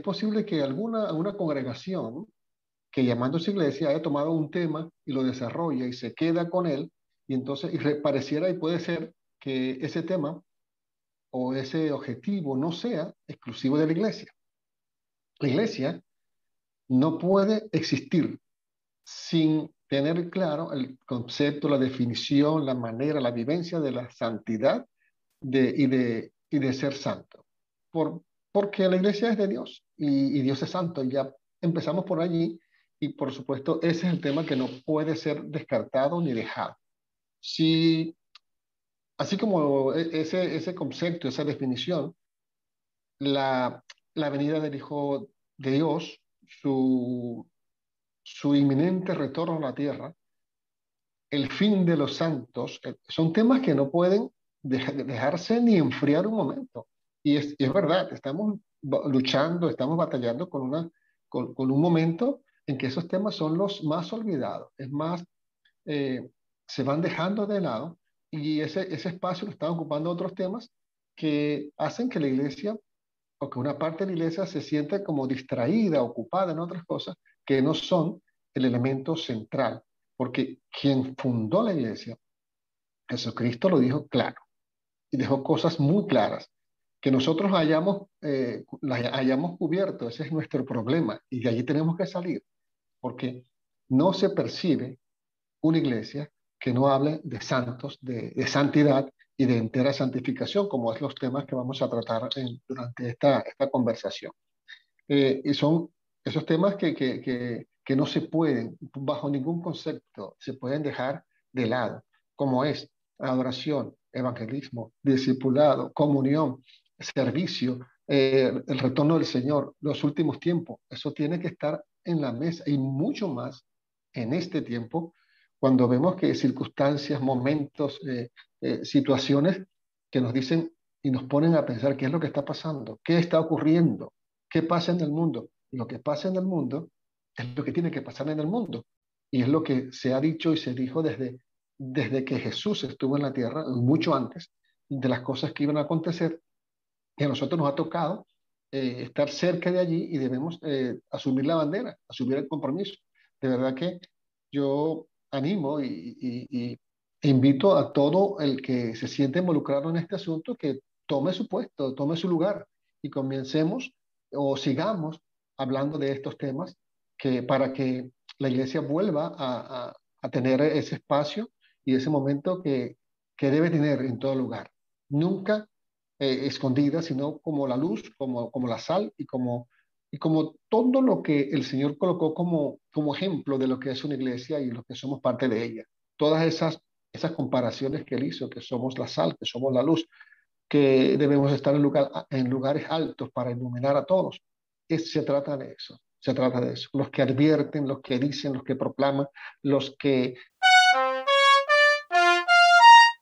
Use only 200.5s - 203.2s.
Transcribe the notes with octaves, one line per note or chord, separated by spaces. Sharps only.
F#5
C4
C#5
D5
F4
F5
A#5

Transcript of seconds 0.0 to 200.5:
posible que alguna una congregación que llamándose iglesia haya tomado un tema y lo desarrolla y se queda con él, y entonces y pareciera y puede ser que ese tema o ese objetivo no sea exclusivo de la iglesia. La iglesia no puede existir sin tener claro el concepto, la definición, la manera, la vivencia de la santidad de, y, de, y de ser santo. Por, porque la iglesia es de Dios y, Dios es santo. Y ya empezamos por allí y por supuesto ese es el tema que no puede ser descartado ni dejado. Si, así como e, ese, ese concepto, esa definición, la, la venida del Hijo de Dios, su, su inminente retorno a la tierra, el fin de los santos, eh, son temas que no pueden dejarse ni enfriar un momento. Y es, es verdad, estamos luchando, estamos batallando con, una, con, con, un momento en que esos temas son los más olvidados. Es más, eh, se van dejando de lado y ese, ese espacio lo están ocupando otros temas que hacen que la iglesia o que una parte de la iglesia se sienta como distraída, ocupada en otras cosas que no son el elemento central. Porque quien fundó la iglesia, Jesucristo lo dijo claro y dejó cosas muy claras que nosotros hayamos, eh, hayamos cubierto, ese es nuestro problema y de allí tenemos que salir, porque no se percibe una iglesia que no hable de santos, de, santidad y de entera santificación, como es los temas que vamos a tratar durante esta, esta conversación. Eh, y son esos temas que, que, que, que no se pueden, bajo ningún concepto, se pueden dejar de lado, como es adoración, evangelismo, discipulado, comunión, servicio, eh, el retorno del Señor, los últimos tiempos. Eso tiene que estar en la mesa y mucho más en este tiempo, cuando vemos que circunstancias, momentos, eh, eh, situaciones que nos dicen y nos ponen a pensar qué es lo que está pasando, qué está ocurriendo, qué pasa en el mundo. Lo que pasa en el mundo es lo que tiene que pasar en el mundo. Y es lo que se ha dicho y se dijo desde, desde que Jesús estuvo en la tierra, mucho antes, de las cosas que iban a acontecer y a nosotros nos ha tocado eh, estar cerca de allí y debemos eh, asumir la bandera, asumir el compromiso. De verdad que yo animo y, invito a todo el que se siente involucrado en este asunto que tome su puesto, tome su lugar y comencemos o sigamos hablando de estos temas que para que la iglesia vuelva a, a, tener ese espacio y ese momento que, que debe tener en todo lugar. Nunca eh, escondida, sino como la luz, como, como la sal y como, y como todo lo que el Señor colocó como, como ejemplo de lo que es una iglesia y lo que somos parte de ella. Todas esas, esas comparaciones que Él hizo, que somos la sal, que somos la luz, que debemos estar en, lugar, en lugares altos para iluminar a todos. Es, se trata de eso, se trata de eso. Los que advierten, los que dicen, los que proclaman, los que